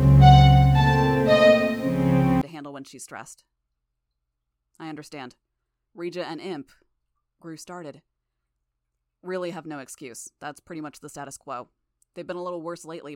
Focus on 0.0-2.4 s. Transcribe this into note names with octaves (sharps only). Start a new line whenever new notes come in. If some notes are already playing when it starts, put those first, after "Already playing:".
Already playing: C#2 C#3 F#3 C4
F#5
A#2 A3 C4 A5
D#5
C#2 C#3 F3 C4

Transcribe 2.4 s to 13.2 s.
to handle when she's stressed. I understand. Regent and Imp, Grue started. Really have no excuse. That's pretty much the status quo. They've been a little worse lately,